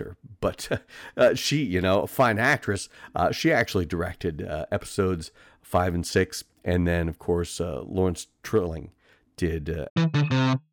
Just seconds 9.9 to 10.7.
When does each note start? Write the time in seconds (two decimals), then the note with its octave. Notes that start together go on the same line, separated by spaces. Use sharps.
9.97 E3
10.14 D3
10.31 C3